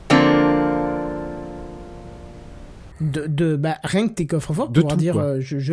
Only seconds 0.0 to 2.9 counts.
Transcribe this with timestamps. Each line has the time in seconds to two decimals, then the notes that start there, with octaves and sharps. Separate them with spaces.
0.10 D3 F3 A#3 C4 D4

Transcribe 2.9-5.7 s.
de, de bah, rien que tes coffres forts, De pour tout, dire euh, je, je